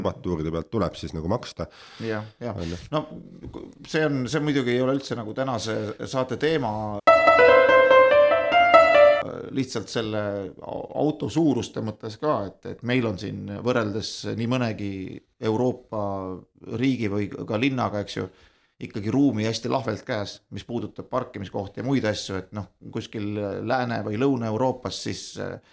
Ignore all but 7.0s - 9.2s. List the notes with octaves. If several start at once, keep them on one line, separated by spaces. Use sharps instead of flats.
E5
E5
B4
C5
C5
C5
D5
E5
F5
E5
D5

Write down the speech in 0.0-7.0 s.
kubatuuride pealt tuleb siis nagu maksta. jah, jah, no see on, see muidugi ei ole üldse nagu tänase saate teema,